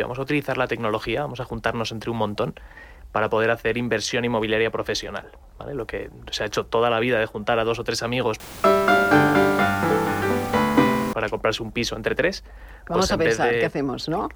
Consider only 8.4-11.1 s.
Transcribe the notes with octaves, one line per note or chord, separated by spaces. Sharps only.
G3 E5
G3 F5
D3 G5
G3 F5
G2 F5
E3
A4
G2
G4
B3
D2 B4
C3 B4